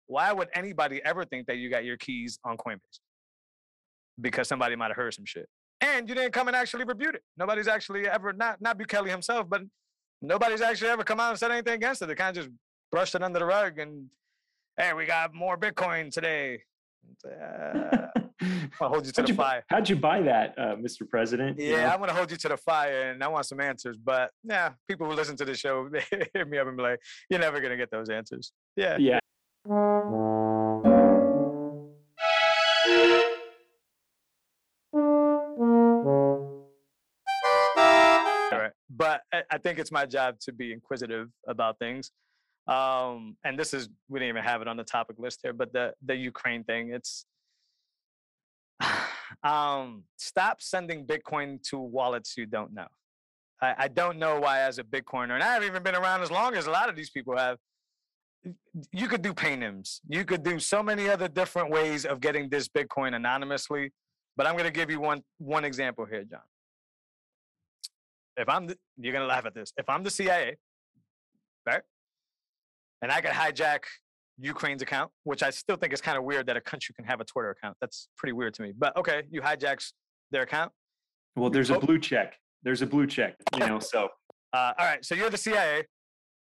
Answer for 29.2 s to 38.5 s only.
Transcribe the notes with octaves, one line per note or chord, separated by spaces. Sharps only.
G#3
A2
G2 A#3 C#4 D4
D3
E5 F#5 G#5
E5 F#6 G#6
F4 A#4 E6
D4
A#3
C#3
G5
B4 D5 G5 C6
E4 G4 F5 A#5 D6 E6
G#4 G5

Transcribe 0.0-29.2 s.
Why would anybody ever think that you got your keys on Coinbase? Because somebody might have heard some shit. And you didn't come and actually rebut it. Nobody's actually ever, not, not Bukele himself, but nobody's actually ever come out and said anything against it. They kind of just brushed it under the rug and, hey, we got more Bitcoin today. Uh, I'll hold you to how'd the you, fire. How'd you buy that, uh, Mr. President? Yeah, you I'm gonna hold you to the fire, and I want some answers. But yeah, people who listen to the show they hit me up and be like, "You're never gonna get those answers." Yeah, yeah.